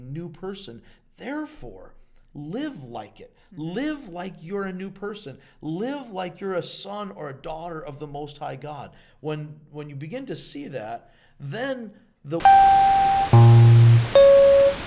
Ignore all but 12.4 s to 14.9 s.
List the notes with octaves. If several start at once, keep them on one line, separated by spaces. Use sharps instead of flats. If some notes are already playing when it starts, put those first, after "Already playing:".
G5
A#2
C#5